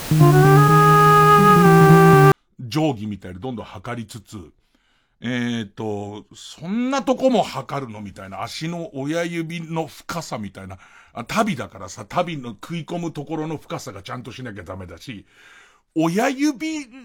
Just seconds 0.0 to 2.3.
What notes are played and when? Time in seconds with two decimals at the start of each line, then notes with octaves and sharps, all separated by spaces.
0.11 D#3
0.21 D3 F4
0.33 F#4
0.45 D3 G4
0.57 G#4
0.69 D#3 G#4
1.38 G3
1.47 F#3
1.56 F3
1.64 E3 G4
1.81 D#3
1.89 E3
2.13 D3